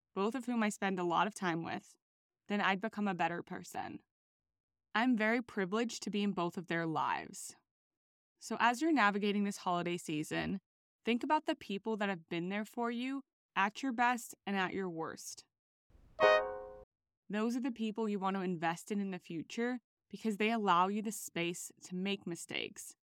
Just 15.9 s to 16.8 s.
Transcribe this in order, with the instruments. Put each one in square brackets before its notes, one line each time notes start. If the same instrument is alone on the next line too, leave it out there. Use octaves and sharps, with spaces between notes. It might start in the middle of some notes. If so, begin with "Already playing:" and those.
[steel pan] G#4 C5 F#5 A#5 C#6 [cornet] D#5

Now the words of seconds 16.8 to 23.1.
Those are the people you want to invest in in the future because they allow you the space to make mistakes.